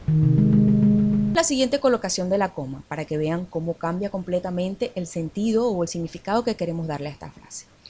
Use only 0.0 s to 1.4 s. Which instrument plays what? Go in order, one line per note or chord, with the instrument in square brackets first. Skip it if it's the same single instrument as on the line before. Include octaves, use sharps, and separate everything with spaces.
[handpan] D#3
C3
G#3
G#3
G#3
G#3
G#3
G#3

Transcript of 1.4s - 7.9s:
la siguiente colocación de la coma? Para que vean cómo cambia completamente el sentido o el significado que queremos darle a esta frase.